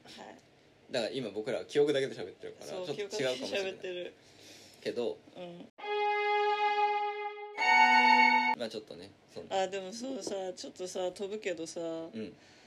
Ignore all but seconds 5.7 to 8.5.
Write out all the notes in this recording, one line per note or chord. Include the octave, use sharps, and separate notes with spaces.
G#4
B3 F#5 A5 A#5 C#7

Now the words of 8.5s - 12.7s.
まあちょっとねあでもそうさちょっとさ飛ぶけどさ、うん。